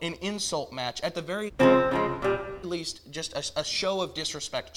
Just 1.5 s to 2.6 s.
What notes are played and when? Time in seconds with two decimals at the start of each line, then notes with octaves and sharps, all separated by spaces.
1.59 C#3 F3 G#3 C4
1.91 C#3 F3 G#3
2.22 A#2 G3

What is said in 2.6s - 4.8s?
least, just a, a, show of disrespect,